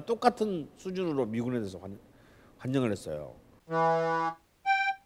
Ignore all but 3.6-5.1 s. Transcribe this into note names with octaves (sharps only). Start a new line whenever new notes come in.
E3
G5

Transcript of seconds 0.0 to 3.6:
똑같은 수준으로 미군에 대해서 환 영을 했어요.